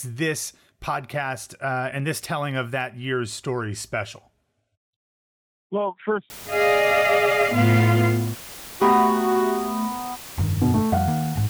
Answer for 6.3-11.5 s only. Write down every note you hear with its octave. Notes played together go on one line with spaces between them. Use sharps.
G#4 D5 D#5 F5
A2 B3 F4 F5
A3 B3 F#4 G4 A#5
F1 G2 D#3
B2
A3
F2 F3 G3 F5 F#5
D#3 A#3
A1 G#2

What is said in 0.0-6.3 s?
this podcast uh, and this telling of that year's story special? Well, first